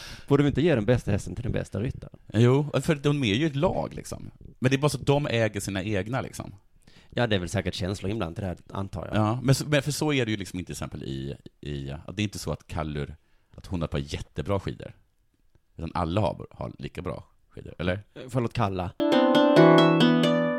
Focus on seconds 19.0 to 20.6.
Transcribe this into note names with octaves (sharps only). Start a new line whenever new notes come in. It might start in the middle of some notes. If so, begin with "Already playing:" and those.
Already playing: D4 E4
B3 C4
D4
E3 F#4
E5
B3
D5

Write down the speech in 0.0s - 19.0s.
Borde vi inte ge den bästa hästen till den bästa ryttaren? Jo, för de är ju ett lag liksom. Men det är bara så att de äger sina egna liksom. Ja, det är väl säkert känslor ibland i det här, antar jag. Ja, men, men för så är det ju liksom inte till exempel i, i det är inte så att Kallur, att hon har ett par jättebra skidor. Utan alla har, har lika bra skidor, eller? Förlåt, Kalla.